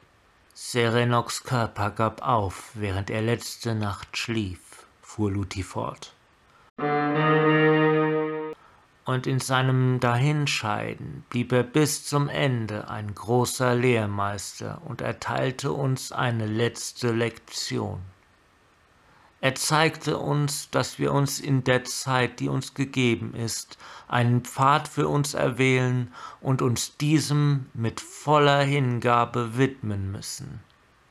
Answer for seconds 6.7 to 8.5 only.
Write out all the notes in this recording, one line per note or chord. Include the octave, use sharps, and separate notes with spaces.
D3
D#3
D#3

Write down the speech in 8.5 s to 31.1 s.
und in seinem Dahinscheiden blieb er bis zum Ende ein großer Lehrmeister und erteilte uns eine letzte Lektion. Er zeigte uns, dass wir uns in der Zeit, die uns gegeben ist, einen Pfad für uns erwählen und uns diesem mit voller Hingabe widmen müssen.